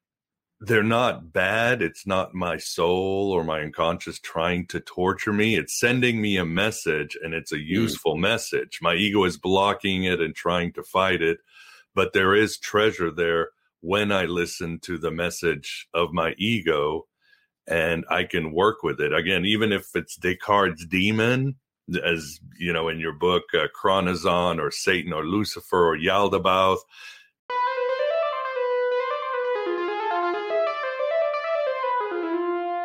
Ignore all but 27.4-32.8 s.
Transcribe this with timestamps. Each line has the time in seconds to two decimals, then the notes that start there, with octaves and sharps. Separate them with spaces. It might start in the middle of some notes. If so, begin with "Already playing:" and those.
27.50 B4
27.67 C5
27.77 B4
27.89 C5
27.99 D5
28.11 E5
28.23 D5
28.33 C5
28.45 C5
28.56 B4
28.91 B4
29.00 C5
29.11 D5
29.22 C5
29.33 B4
29.44 B4
29.55 G#4
29.66 F4
29.78 F4
29.88 G#4
30.00 A4
30.11 F4
30.23 F4
30.34 G#4
30.50 E5
30.67 D5
30.83 C5
30.99 D5
31.11 E5
31.22 D5
31.33 D5
31.44 E5
31.55 D5
31.67 C5
31.83 B4
32.00 G#4
32.11 F4
32.23 E4
32.33 F4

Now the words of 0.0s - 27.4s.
they're not bad. It's not my soul or my unconscious trying to torture me. It's sending me a message and it's a hmm. useful mm. message. My ego is blocking it and trying to fight it, but there is treasure there when I listen to the message of my ego and I can work with it. Again, even if it's Descartes' demon, as you know, in your book, uh, or Satan or Lucifer or Yaldabaoth,